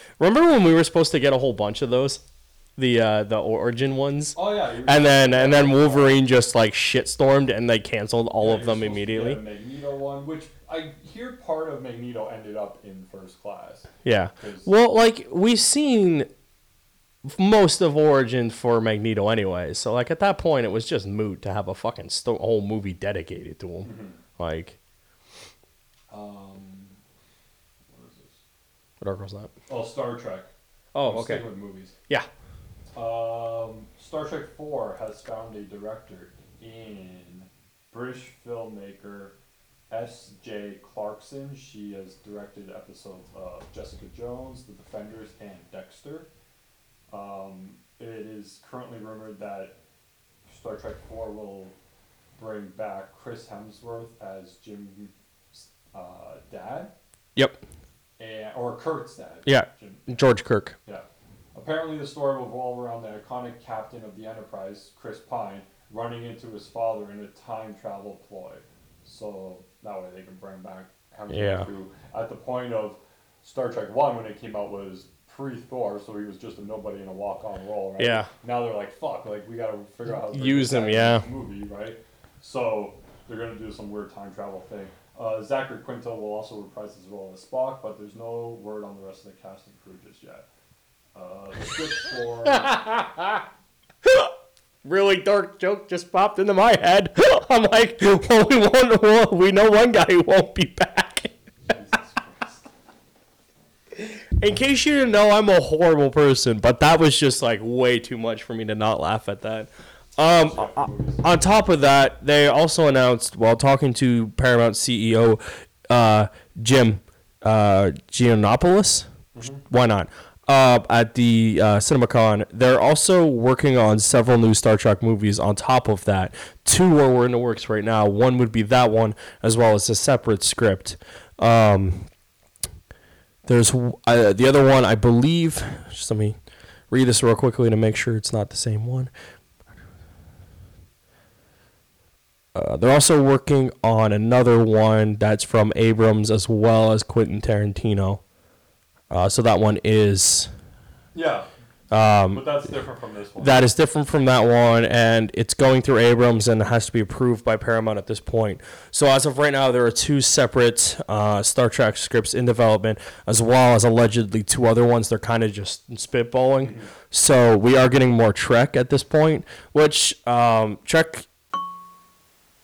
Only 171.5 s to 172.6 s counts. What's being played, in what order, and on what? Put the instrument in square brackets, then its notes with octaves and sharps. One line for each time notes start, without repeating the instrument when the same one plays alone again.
[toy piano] C#6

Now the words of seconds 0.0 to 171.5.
Remember when we were supposed to get a whole bunch of those, the uh, the origin ones, oh yeah. and then and then Wolverine just like shitstormed and they canceled all Yeah, of them immediately. Magneto one, which I hear part of Magneto ended up in first class. Yeah. Well, like we've seen most of Origin for Magneto anyway, so like at that point it was just moot to have a fucking sto- whole movie dedicated to him. Mm-hmm. Like Um, what is this? What article is that? Oh, Star Trek. Oh, I'm okay. with movies. Yeah. Um, Star Trek 4 has found a director in British filmmaker S.J. Clarkson. She has directed episodes of Jessica Jones, The Defenders, and Dexter. Um, it is currently rumored that Star Trek 4 will bring back Chris Hemsworth as Jim's uh, dad, Yep. and, or Kirk's dad. Yeah. Jim, George Kirk. yeah. Apparently, the story will revolve around the iconic captain of the Enterprise, Chris Pine, running into his father in a time travel ploy. So that way they can bring back Hemsworth, Yeah. who, at the point of Star Trek 1 when it came out, was pre Thor, so he was just a nobody in a walk on role, right? Yeah. Now they're like, fuck, like, we gotta figure out how to Use him, yeah. movie, right? So they're gonna do some weird time travel thing. Uh, Zachary Quinto will also reprise his role as Spock, but there's no word on the rest of the cast and crew just yet. Uh, Really dark joke just popped into my head. I'm like, well, we won't, we know one guy who won't be back. In case you didn't know, I'm a horrible person, but that was just like way too much for me to not laugh at that. Um, on top of that, they also announced while talking to Paramount CEO uh, Jim uh, Gianopulos, why not? Uh, at the uh, CinemaCon, they're also working on several new Star Trek movies. On top of that, two are in the works right now. One would be that one, as well as a separate script. Um, there's uh, the other one, I believe. Just let me read this real quickly to make sure it's not the same one. Uh, they're also working on another one that's from Abrams as well as Quentin Tarantino. Uh, so that one is Yeah, um, but that's different from this one. that is different from that one, and it's going through Abrams and it has to be approved by Paramount at this point. So as of right now, there are two separate uh, Star Trek scripts in development, as well as allegedly two other ones. They're kind of just spitballing. So we are getting more Trek at this point, which um, Trek,